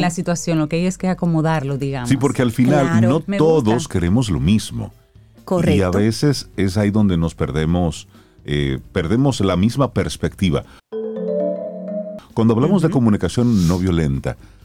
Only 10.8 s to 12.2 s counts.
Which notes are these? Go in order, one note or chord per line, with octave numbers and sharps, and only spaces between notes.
A3 A4
B4
F#3 C5
D5
D4 E5
D#5
F#3
G#3 D#5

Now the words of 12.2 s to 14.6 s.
Cuando hablamos de comunicación no violenta,